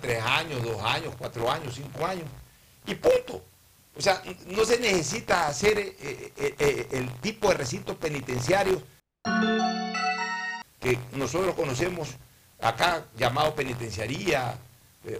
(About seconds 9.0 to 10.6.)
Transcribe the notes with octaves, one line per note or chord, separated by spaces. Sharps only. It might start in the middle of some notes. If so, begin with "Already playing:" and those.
F#3 A3 F5
A3 A4
F#5
F#5 E6 B6 E7
A#5 A#6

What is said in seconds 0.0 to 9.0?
tres años, dos años, cuatro años, cinco años, y punto. O sea, no se necesita hacer eh, eh, eh, el tipo de recintos penitenciarios